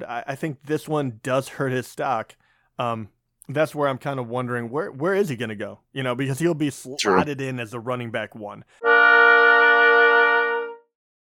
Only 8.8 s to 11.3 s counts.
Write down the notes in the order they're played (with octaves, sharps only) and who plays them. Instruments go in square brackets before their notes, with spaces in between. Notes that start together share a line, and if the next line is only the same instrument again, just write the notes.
[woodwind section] A#3 D4 A#4